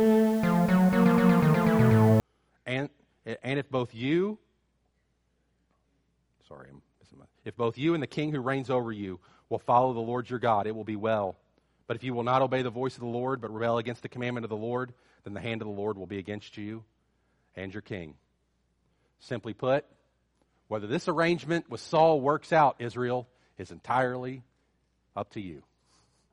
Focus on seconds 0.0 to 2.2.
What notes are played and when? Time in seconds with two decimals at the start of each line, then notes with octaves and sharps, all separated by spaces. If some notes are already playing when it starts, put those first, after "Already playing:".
Already playing: A3
0.43 F3
0.68 F#3
0.92 F#3 A#3
1.06 F3
1.18 F#3
1.29 F3
1.42 D#3 A3
1.54 F3
1.67 E3
1.79 B2
1.91 A2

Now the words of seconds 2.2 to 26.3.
and and if both you sorry, if both you and the king who reigns over you will follow the Lord your God, it will be well. But if you will not obey the voice of the Lord, but rebel against the commandment of the Lord, then the hand of the Lord will be against you and your king. Simply put, whether this arrangement with Saul works out, Israel, is entirely up to you.